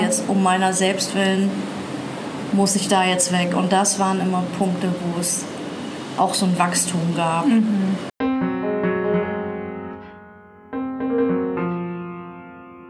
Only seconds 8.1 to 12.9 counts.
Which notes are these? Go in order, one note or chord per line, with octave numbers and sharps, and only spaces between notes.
C4
F#3
G#3
F#3
G#3
F#3
G#3
C4
C4
A#3
C4
F#3
F3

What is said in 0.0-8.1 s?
Jetzt um meiner selbst willen muss ich da jetzt weg. Und das waren immer Punkte, wo es auch so ein Wachstum gab.